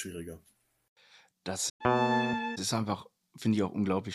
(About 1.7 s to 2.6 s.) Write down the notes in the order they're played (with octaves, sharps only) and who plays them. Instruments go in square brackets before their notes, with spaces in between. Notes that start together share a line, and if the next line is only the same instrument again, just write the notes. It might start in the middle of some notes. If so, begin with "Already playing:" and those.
[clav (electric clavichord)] B2 [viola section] A#3 A5